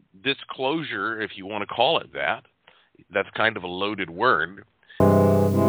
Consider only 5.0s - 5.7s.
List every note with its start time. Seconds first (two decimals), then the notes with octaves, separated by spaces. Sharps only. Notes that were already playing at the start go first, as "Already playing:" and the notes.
Already playing: G2 C3 E3 G#3
5.49 C3 E3 G#3